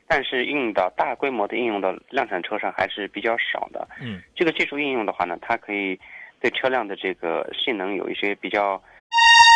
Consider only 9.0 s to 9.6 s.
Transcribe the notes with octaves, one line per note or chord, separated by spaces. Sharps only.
A#5